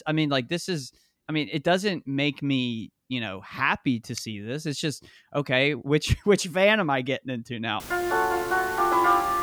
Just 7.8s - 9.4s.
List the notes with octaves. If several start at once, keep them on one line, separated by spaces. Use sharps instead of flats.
F4
A3 C#4 F#4
F4
A3 F#4
F4 G4
C#4 E4
F4 G4